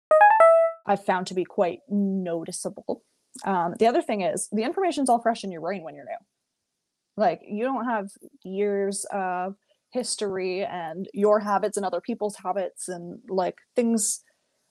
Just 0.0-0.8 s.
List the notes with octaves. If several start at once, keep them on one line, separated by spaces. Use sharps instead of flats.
D#5
G#5
A5
E5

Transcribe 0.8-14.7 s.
I've found to be quite noticeable. Um, the other thing is the information's all fresh in your brain when you're new. Like you don't have years of history and your habits and other people's habits and like things